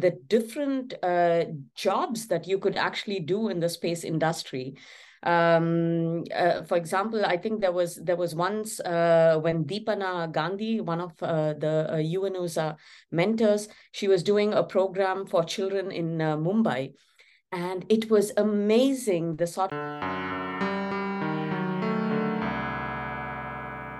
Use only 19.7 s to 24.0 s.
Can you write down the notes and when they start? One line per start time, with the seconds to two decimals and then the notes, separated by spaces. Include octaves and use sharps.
19.71 D3
20.02 F#2
20.32 F#2
20.61 G3
20.91 G3
21.21 D#3
21.51 F#3
21.82 A3
22.11 D3
22.42 C2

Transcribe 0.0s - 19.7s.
the different jobs that you could actually do in the space industry um, uh, for example, I think there was there was once uh, when Deepana Gandhi, one of uh, the uh, UNO's mentors, she was doing a program for children in uh, Mumbai. And it was amazing the sort